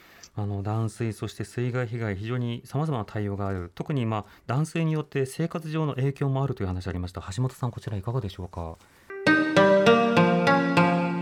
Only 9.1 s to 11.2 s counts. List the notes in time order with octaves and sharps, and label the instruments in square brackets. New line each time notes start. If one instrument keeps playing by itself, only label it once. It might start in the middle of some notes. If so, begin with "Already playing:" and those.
Already playing: [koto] G4
D#4
G3
A#3
F3
C#4
F3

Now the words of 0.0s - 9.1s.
あの断水そして水害被害非常にさまざまな対応がある。特に今断水によって生活上の影響もあるという話ありました。橋本さんこちらいかがでしょうか？